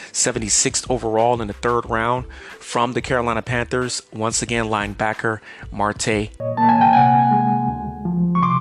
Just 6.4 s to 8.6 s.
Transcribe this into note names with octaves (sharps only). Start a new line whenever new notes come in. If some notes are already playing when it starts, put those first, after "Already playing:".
Already playing: A#2 C#5 D#5
A#3 A5
G#5
G5
C3 F#5 G#5
G#3
D2
F3
C#6
C3 C6 D6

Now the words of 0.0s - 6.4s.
76th overall in the third round from the Carolina Panthers. Once again, linebacker Marte